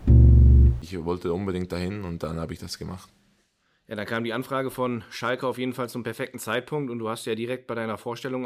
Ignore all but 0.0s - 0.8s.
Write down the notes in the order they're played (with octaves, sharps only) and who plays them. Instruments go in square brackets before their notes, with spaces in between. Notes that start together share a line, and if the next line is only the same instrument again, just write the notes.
[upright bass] C#2 A#2